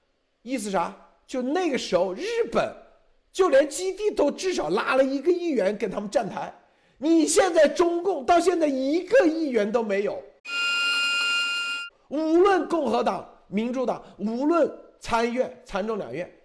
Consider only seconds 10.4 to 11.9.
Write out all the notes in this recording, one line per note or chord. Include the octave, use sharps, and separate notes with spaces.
F6 D#7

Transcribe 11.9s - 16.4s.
无论共和党、民主党，无论参议院、参众两院，